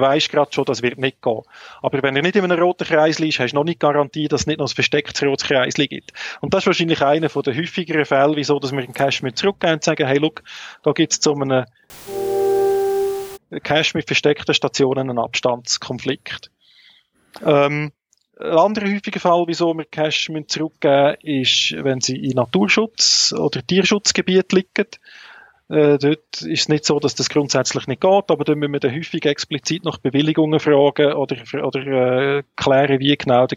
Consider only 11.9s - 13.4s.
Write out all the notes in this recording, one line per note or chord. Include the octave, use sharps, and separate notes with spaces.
A#2 G3 A#3 G4